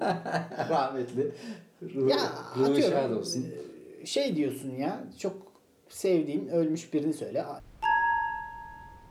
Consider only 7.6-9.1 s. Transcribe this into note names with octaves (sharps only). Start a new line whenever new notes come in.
A5 A#5 G#6